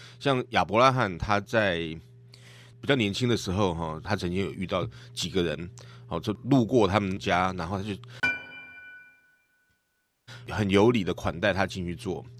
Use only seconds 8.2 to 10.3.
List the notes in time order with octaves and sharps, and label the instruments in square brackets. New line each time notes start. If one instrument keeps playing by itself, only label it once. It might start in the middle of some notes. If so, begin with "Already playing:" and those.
[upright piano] F#6 D7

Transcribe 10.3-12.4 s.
很有礼的款待他进去坐，